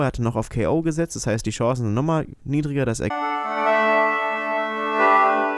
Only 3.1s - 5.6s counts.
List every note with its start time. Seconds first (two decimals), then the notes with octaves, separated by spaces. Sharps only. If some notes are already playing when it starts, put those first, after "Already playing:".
Already playing: D4 F#5
3.21 A4
3.44 A3
3.56 D5
3.65 A3 E5
3.87 D4
4.10 A4
4.32 A3
4.54 A3
4.76 D4
4.99 G4 B4
5.21 A3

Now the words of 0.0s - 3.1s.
Er hatte noch auf KO gesetzt, das heißt, die Chancen sind nochmal niedriger, dass er